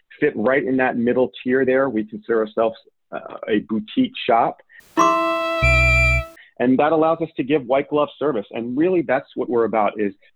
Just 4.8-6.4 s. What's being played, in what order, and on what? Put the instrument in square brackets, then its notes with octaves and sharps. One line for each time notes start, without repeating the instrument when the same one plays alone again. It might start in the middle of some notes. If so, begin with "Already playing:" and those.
[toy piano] E4 C6 D6 [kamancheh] E5
[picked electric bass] B1 [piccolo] D7